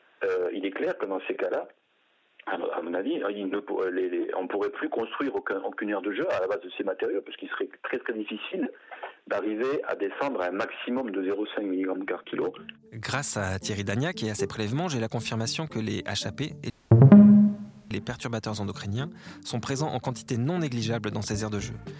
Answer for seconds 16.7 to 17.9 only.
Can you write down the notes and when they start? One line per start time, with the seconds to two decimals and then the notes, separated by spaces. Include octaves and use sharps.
16.91 A#2
17.01 C#3
17.12 G#3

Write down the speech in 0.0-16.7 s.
il est clair que dans ces cas-là, à mon avis, on ne pourrait plus construire aucun, aucune aire de jeu à la base de ces matériaux, parce qu'il serait très très difficile d'arriver à descendre à un maximum de 0,5 mg par kilo. Grâce à Thierry Dagnac et à ses prélèvements, j'ai la confirmation que les HAP et